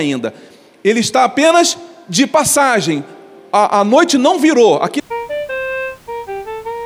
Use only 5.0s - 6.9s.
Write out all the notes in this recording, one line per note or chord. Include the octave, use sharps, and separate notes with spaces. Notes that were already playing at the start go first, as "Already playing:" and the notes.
A#4
D5
C5
A#4
G4
A4
A#4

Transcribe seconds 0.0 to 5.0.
ainda. Ele está apenas de passagem. A, a noite não virou. Aqui